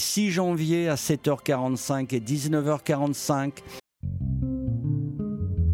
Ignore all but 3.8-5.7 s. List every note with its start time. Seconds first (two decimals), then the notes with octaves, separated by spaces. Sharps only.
4.03 F#1
4.21 C2
4.42 C4
4.67 A#2
4.84 D3
5.19 G#3
5.40 F#2
5.57 E2